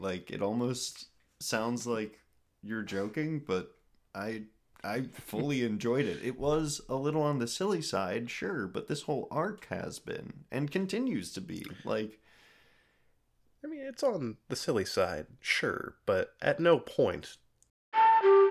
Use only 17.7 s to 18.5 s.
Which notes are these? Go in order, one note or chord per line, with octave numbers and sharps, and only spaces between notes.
A5
G4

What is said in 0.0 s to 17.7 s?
Like it almost sounds like you're joking, but I I fully enjoyed it. It was a little on the silly side, sure, but this whole arc has been and continues to be. Like I mean, it's on the silly side, sure, but at no point